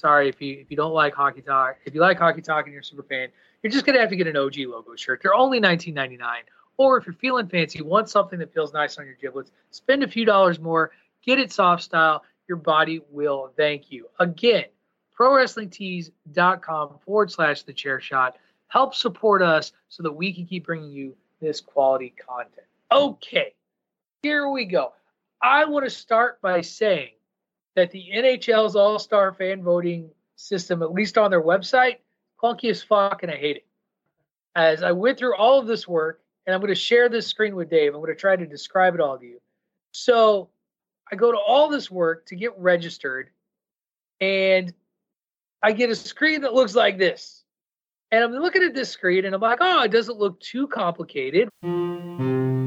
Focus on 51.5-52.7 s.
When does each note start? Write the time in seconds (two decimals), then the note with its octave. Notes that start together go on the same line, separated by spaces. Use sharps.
51.63 F3
52.19 C3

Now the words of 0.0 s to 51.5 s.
Sorry if you if you don't like hockey talk. If you like hockey talk and you're super fan, you're just gonna have to get an OG logo shirt. They're only $19.99. Or if you're feeling fancy, want something that feels nice on your giblets, spend a few dollars more, get it soft style. Your body will thank you. Again, prowrestlingtees.com forward slash the chair shot. Help support us so that we can keep bringing you this quality content. Okay, here we go. I want to start by saying that the NHL's All Star fan voting system, at least on their website, clunky as fuck, and I hate it. As I went through all of this work, and I'm going to share this screen with Dave, I'm going to try to describe it all to you. So I go to all this work to get registered, and I get a screen that looks like this. And I'm looking at this screen, and I'm like, oh, it doesn't look too complicated,